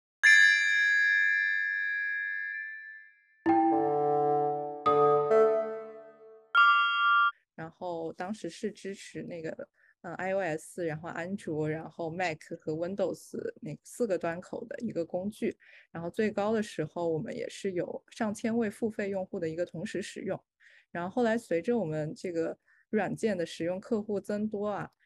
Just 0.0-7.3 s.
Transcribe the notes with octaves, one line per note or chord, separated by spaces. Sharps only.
G#6 A6 C7 D7
E4 G5
D3
D3 D#6
A3
D6 F6